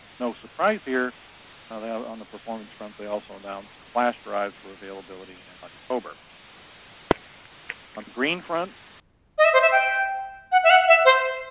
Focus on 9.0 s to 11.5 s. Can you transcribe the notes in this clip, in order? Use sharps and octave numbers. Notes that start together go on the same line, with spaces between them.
D#5
E5
C5
E5
G5
F#5
E5
F#5
E5
C5